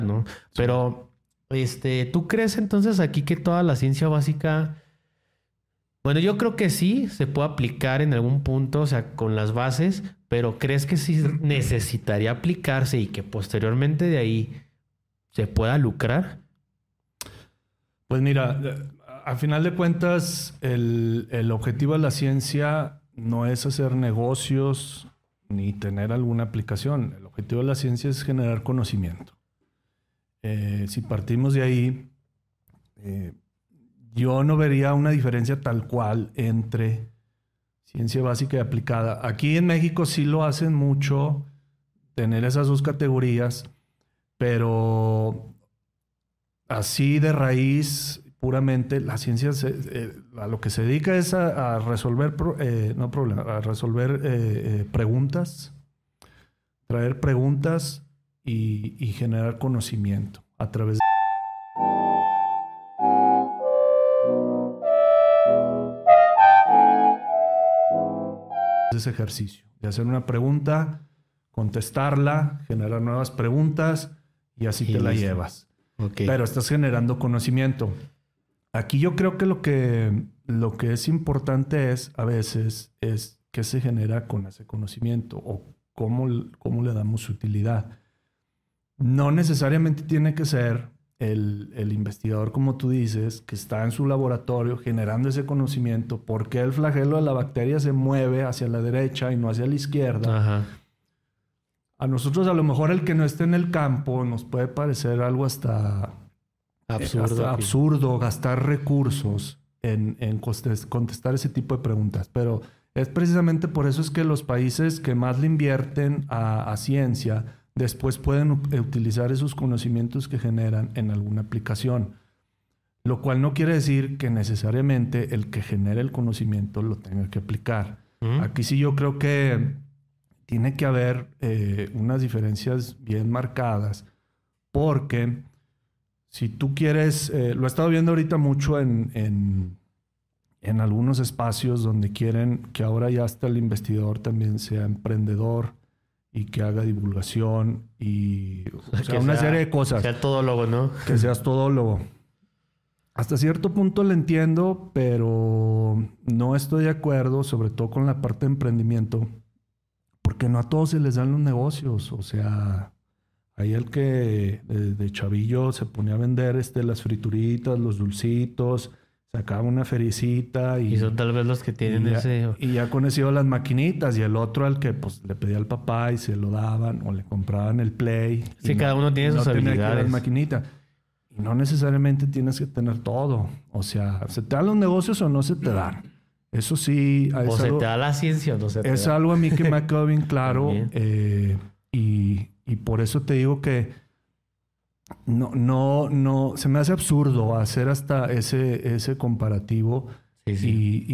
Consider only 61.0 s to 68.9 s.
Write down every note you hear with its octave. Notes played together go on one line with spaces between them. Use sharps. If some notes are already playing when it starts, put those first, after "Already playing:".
Already playing: G5 A5
A2 E3 G3 B3 D#4 G5 A5
A#2 G3 C4 E4 F#5 G#5
C5 D5
B2 F#3 B3 D#4
D5 E5
E2 B2 G#3
D#5 F5
G5 A5
E3 A3 C4 D#4 F#5 G#5
E5 F#5
G#2 E3 G#3 C4
F5 G5